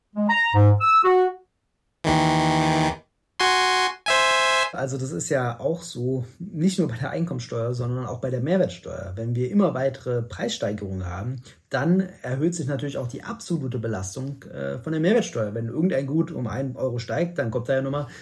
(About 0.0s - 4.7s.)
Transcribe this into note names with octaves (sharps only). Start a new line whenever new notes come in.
G#3
A#5
G#2
E6
F#4
D#2 D#3 E3
F#4 G#5 C6
C5 E5 G#5